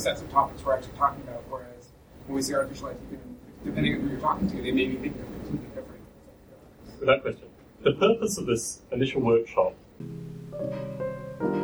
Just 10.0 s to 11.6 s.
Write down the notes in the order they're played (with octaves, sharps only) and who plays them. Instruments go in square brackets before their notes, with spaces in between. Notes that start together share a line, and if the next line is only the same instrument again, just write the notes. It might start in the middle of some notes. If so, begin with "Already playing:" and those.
Already playing: [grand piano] C3 E3 G#3 B3
D5
C3 D#3 G3 C#5
C5
D#3 G3 B3 D4 F4 A#4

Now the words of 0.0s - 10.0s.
sets of topics we're actually talking about, whereas when we say artificial life, depending on who you're talking to, they may be thinking of completely different. Without question. The purpose of this initial workshop